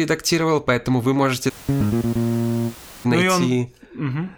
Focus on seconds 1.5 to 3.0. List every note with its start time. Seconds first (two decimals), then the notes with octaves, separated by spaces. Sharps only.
1.69 C#3
1.80 G#2
1.92 A#2
2.04 A#2
2.15 A#2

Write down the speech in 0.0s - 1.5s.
редактировал, поэтому вы можете